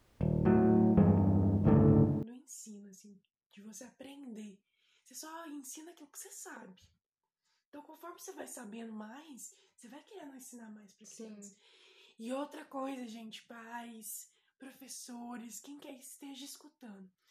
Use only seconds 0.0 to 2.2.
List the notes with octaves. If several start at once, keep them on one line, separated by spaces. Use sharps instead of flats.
D#1
A2 F#3
E2 G2 G#3
G1 C#2 A2 D3